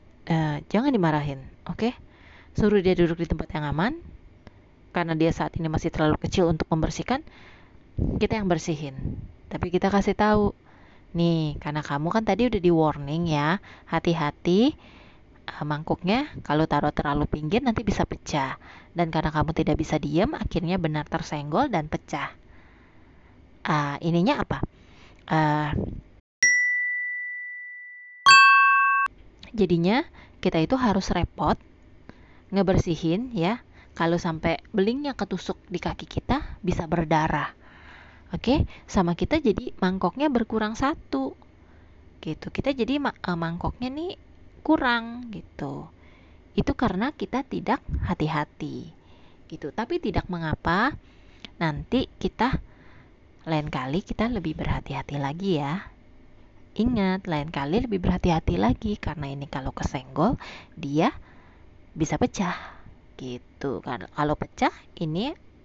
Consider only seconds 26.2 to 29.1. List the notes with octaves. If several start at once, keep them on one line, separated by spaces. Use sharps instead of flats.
B6
C#6 G6 E7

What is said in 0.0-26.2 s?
uh, jangan dimarahin oke? Okay? suruh dia duduk di tempat yang aman karena dia saat ini masih terlalu kecil untuk membersihkan kita yang bersihin. Tapi kita kasih tahu nih karena kamu kan tadi udah di warning ya hati-hati uh, mangkuknya kalau taruh terlalu pinggir nanti bisa pecah. Dan karena kamu tidak bisa diam akhirnya benar tersenggol dan pecah. Uh, ininya apa? Uh,